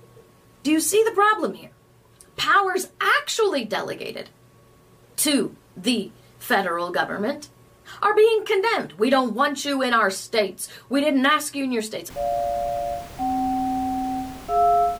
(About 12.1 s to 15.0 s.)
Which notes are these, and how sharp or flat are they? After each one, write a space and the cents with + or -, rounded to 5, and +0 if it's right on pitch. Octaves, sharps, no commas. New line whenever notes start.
D5 -30 F5 +0
C4 +15 F#5 +45
G#4 +0 F5 +0 E6 +0